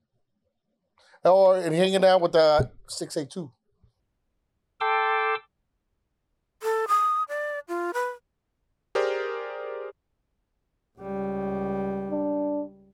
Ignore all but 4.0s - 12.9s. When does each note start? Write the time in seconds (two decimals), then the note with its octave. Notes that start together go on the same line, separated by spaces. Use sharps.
4.81 A4 G5 A5 C6 D6 E6
6.63 A4
6.88 D#6
7.29 D5
7.68 F4
7.94 B4
8.95 G4 G#4 A#4 C5 D5
10.98 C#2 G3
12.11 D4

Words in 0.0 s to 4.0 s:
or and hanging out with the Six Eight Two.